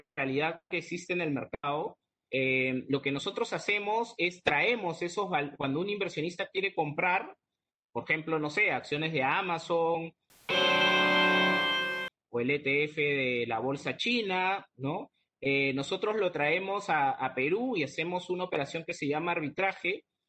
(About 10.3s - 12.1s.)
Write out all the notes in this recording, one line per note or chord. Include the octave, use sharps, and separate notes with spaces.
F#3 D4 C5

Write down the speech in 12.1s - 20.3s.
o el ETF de la bolsa china, ¿no? Eh, nosotros lo traemos a, Perú y hacemos una operación que se llama arbitraje